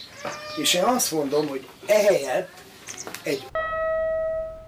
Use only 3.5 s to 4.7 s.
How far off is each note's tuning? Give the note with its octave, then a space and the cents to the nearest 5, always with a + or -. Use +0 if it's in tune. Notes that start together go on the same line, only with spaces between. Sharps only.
E5 -45